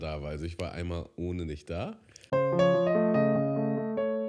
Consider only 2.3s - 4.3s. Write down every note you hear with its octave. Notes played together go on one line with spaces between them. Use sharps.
C#3 C5
F3
C#5
F3
D#5
A3
C#3 D#5
C#3
A3
A3
A3 C#5